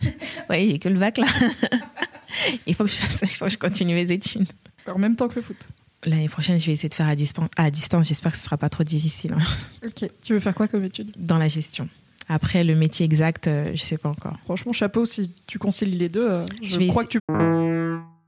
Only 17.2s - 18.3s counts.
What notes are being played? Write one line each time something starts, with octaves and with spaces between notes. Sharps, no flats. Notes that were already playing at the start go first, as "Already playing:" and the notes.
D#3
G#2
E3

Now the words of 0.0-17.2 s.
Oui, j'ai que le bac là. il faut que je fasse, il faut que je continue mes études. en même temps que le foot. L'année prochaine, je vais essayer de faire à, à distance. J'espère que ce sera pas trop difficile hein, Ok. Tu veux faire quoi comme étude? Dans la gestion. Après, le métier exact, euh, je sais pas encore. Franchement, chapeau, si tu concilies les deux, euh, je, Je vais crois essayer- que tu